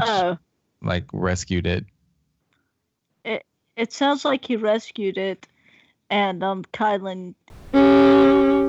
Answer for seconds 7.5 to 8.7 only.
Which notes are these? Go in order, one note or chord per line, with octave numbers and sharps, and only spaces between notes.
C#4 G4